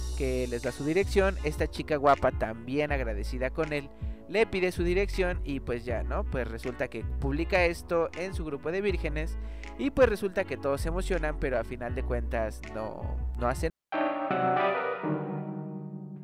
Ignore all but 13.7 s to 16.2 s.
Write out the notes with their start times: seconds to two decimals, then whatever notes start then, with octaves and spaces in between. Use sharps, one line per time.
13.92 D4 D#4 C#5 E5 G5
14.30 C3 F#3 D5 F#5 E6
14.56 G4 D5 E5 F5 B5 D#6
14.75 A#4 B4
15.03 D3 D#3 F#3 G3